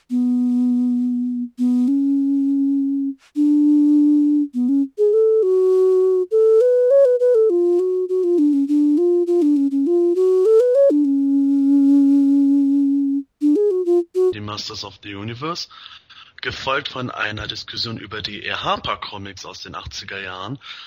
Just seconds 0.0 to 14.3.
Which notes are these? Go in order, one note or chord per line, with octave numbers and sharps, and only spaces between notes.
B3
B3
C#4
D4
B3
C#4
G#4
A4
F#4
A4
B4
C#5
B4
B4
A4
F4
F#4
F#4
F4
D4
C#4
D4
F4
F4
D4
C#4
C#4
F4
F#4
A4
B4
C#5
D4
C#4
D4
G#4
F#4
F4
F#4